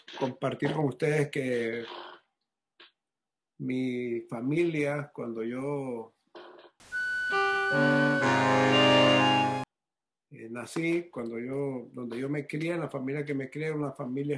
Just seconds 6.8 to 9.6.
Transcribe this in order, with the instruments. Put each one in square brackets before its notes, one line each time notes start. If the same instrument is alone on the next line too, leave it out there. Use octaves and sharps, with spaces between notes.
[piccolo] F#6
[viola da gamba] G4
[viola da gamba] D3 B3 [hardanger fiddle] C#5
[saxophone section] G#2 [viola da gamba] C3 F4
[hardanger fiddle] D5 [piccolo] F7
[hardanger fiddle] G#5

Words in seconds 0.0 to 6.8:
compartir con ustedes que mi familia, cuando yo